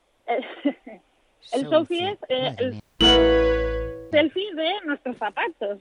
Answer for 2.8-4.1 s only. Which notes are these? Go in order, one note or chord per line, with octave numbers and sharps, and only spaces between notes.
A1 A3 E4 A#4 B4 C#5 F#5 F#7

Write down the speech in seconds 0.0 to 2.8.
El, el selfie es eh, el mía.